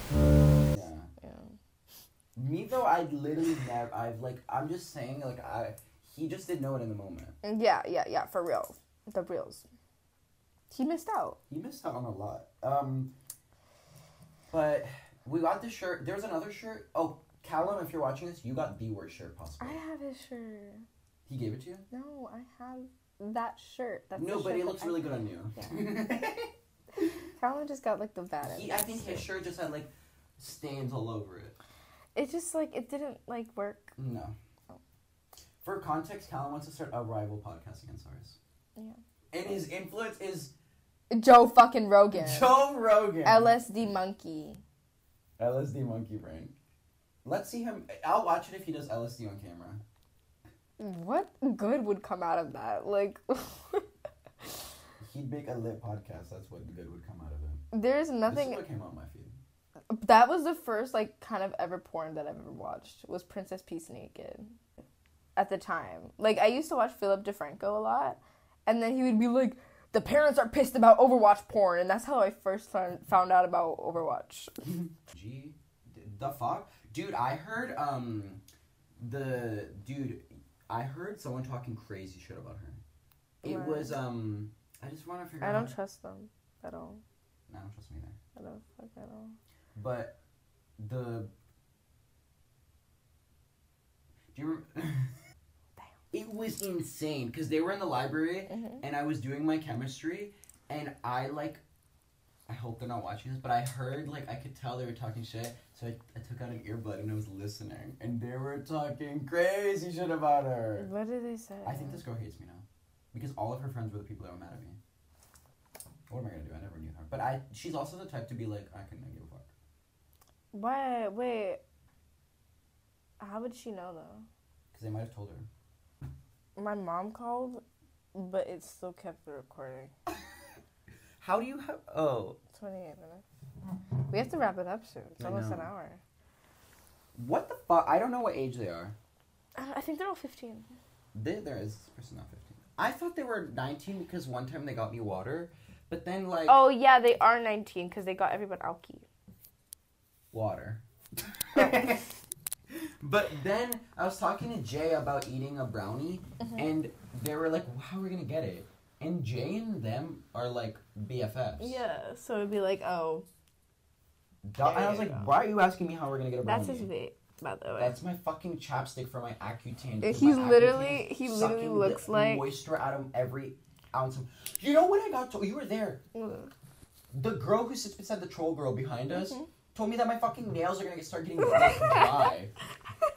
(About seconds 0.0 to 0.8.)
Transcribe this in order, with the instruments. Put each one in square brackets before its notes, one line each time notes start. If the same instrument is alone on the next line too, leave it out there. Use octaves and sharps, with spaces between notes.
[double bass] D2